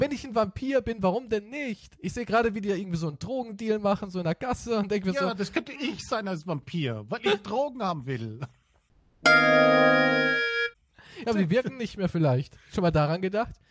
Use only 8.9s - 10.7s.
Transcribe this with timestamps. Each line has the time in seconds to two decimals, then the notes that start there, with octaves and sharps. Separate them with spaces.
9.26 D#3 B3 C4 A#4 D#5 F5 G#6